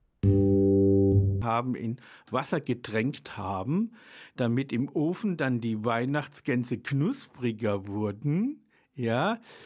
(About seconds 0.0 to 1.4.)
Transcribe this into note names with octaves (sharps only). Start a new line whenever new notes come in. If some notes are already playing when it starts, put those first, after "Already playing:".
G2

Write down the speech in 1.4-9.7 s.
haben, in Wasser getränkt haben, damit im Ofen dann die Weihnachtsgänse knuspriger wurden, ja,